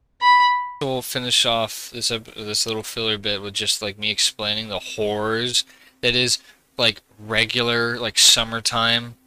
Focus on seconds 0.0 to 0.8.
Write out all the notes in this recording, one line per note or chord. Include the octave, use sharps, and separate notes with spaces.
B5